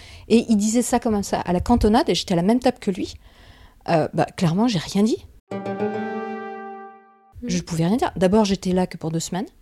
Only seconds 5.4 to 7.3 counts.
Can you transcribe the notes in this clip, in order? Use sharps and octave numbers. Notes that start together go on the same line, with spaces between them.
G3 G4
G3
G#3
A3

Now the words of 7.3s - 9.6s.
Je ne pouvais rien dire. D'abord, j'étais là que pour deux semaines.